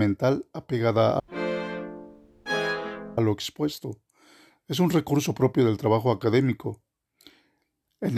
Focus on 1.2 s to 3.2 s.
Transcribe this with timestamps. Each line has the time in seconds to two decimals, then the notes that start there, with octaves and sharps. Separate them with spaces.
1.32 F3 A3 D4 C5
2.47 E3 G#3 C4 G#5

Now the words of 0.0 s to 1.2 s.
mental apegada